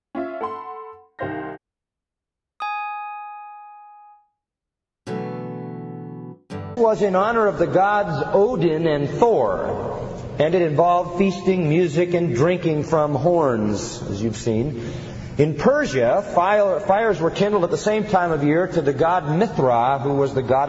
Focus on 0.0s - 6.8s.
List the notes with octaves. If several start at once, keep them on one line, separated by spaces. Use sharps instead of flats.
C#4 F4 E5
A4 F#5 B5 C6
C2 D#3 C5 F5 G6 A#6
G#5 D#6
B2 D3 E3 F#3 A3 B3
E2 G2 D3